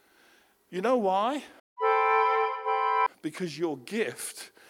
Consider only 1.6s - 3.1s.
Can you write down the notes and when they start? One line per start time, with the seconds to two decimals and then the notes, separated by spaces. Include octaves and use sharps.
1.79 A4 C5 G5 B5
2.63 A4 C5 G5 B5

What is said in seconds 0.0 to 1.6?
You know why?